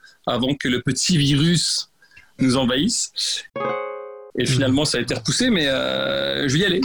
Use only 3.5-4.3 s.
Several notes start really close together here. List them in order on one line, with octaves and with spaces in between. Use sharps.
C#5 G#4 C5 F#5